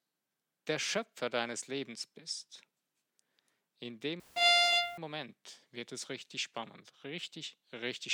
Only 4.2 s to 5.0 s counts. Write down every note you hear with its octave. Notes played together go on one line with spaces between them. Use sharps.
F5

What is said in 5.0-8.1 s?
Moment wird es richtig spannend, richtig, richtig